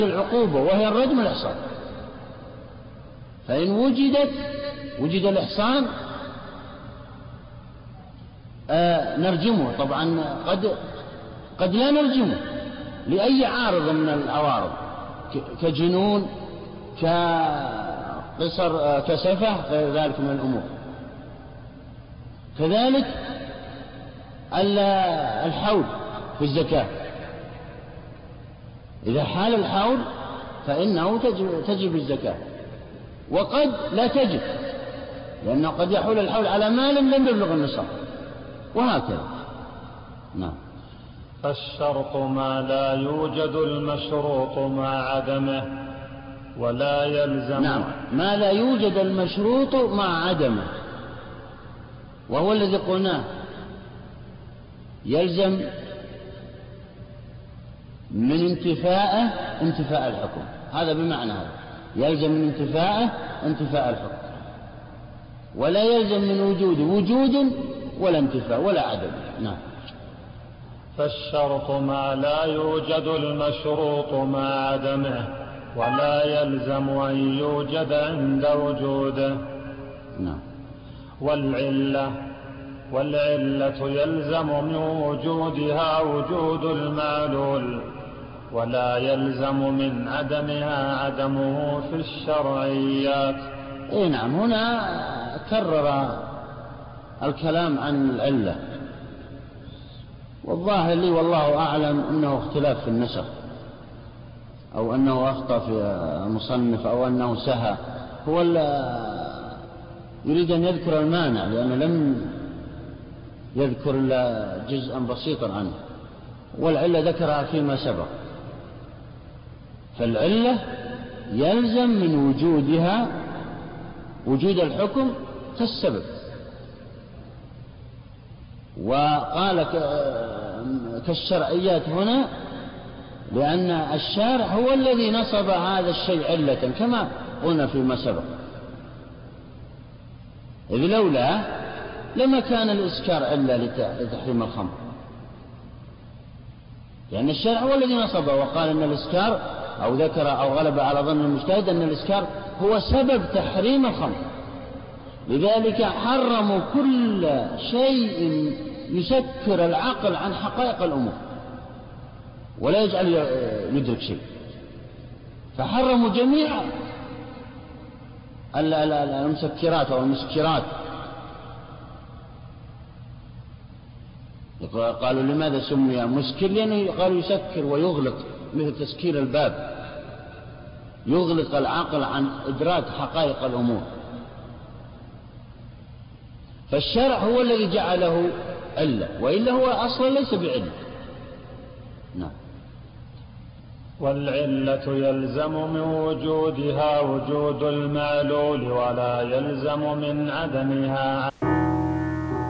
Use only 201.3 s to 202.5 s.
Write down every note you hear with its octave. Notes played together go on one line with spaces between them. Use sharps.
E2 B2 D#4
B2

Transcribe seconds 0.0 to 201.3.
العقوبة وهي الرجم الإحصان. فإن وجدت وجد الإحصان آه نرجمه. طبعا قد قد لا نرجمه لأي عارض من العوارض. كجنون كقصر آه كسفة غير ذلك من الأمور. كذلك الحول في الزكاة. إذا حال الحول فإنه تجب, تجب الزكاة. وقد لا تجب لأنه قد يحول الحول على مال لم يبلغ النصاب. وهكذا. نعم. الشرط ما لا يوجد المشروط مع عدمه ولا يلزم نعم. ما لا يوجد المشروط مع عدمه. وهو الذي قلناه يلزم من انتفاءه انتفاء الحكم. هذا بمعنى هذا. يلزم من انتفاءه انتفاء الحكم. ولا يلزم من وجوده وجود ولا انتفاء ولا عدم. نعم. فالشرط ما لا يوجد المشروط مع عدمه ولا يلزم أن يوجد عند وجوده. نعم. والعلة والعلة يلزم من وجودها وجود المعلول ولا يلزم من عدمها عدمه في الشرعيات. اي نعم هنا كرر الكلام عن العلة. والظاهر لي والله أعلم أنه اختلاف في النسخ أو أنه أخطأ في المصنف أو أنه سهى. هو يريد أن يذكر المانع لأنه لم يذكر إلا جزءا بسيطا عنه. والعلة ذكرها فيما سبق. فالعلة يلزم من وجودها وجود الحكم كالسبب. وقال كالشرعيات هنا لأن الشارع هو الذي نصب هذا الشيء علة كما قلنا فيما سبق. إذ لولا لما كان الإسكار علة لتحريم الخمر. لأن الشارع هو الذي نصبه وقال أن الإسكار أو ذكر أو غلب على ظن المجتهد أن الإسكار هو سبب تحريم الخمر. لذلك حرموا كل شيء يسكر العقل عن حقائق الأمور ولا يجعل يدرك شيء. فحرموا جميع المسكرات أو المسكرات. قالوا لماذا سمي مسكر؟ لأنه قالوا يسكر ويغلق مثل تسكير الباب. يغلق العقل عن إدراك حقائق الأمور. فالشرع هو الذي جعله علة وإلا هو أصلا ليس بعلة. نعم. والعلة يلزم من وجودها وجود المعلول ولا يلزم من عدمها